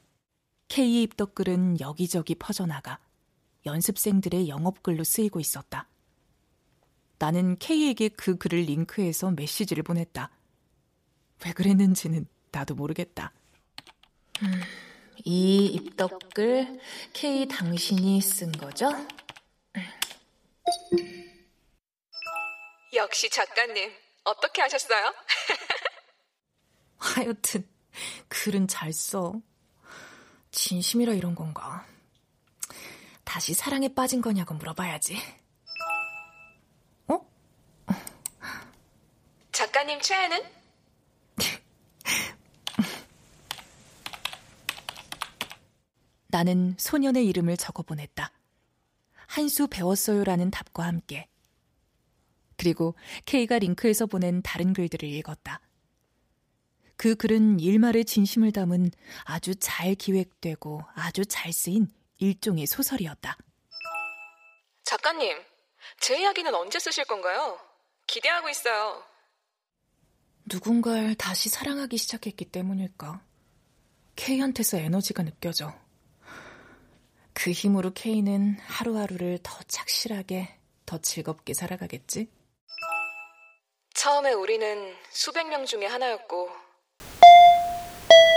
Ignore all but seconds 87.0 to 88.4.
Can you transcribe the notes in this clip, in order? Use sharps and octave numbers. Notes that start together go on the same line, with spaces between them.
F5
E5